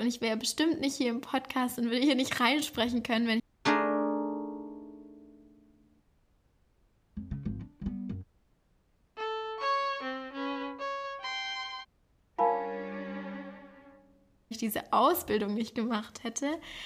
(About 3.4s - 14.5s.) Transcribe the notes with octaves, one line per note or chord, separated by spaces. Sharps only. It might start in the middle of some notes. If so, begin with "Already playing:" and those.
A3 D4 D#4 G#4 A#4
F2
C#3
G#1 F3
D4
G3 B3
F#2
A4
C#5 C#6
C4
C#4 B4
C#5
G5 C6
G3 C#4 D4 F4 A#4 F5 G#5 A5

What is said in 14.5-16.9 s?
ich diese Ausbildung nicht gemacht hätte.